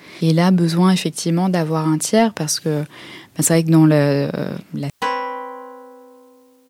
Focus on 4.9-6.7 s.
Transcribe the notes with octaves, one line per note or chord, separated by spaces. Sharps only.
C4 B4 C#5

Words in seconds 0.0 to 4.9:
Et là, besoin effectivement d'avoir un tiers parce que bah, c'est vrai que dans la